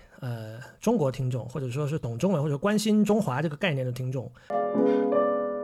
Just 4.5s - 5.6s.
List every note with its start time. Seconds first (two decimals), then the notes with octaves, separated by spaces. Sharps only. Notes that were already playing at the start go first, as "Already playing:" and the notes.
Already playing: G#3 B3 D5 F5
4.74 C#3 G#3 B3
5.12 D5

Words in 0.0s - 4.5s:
呃，中国听众，或者说是懂中文或者关心中华这个概念的听众，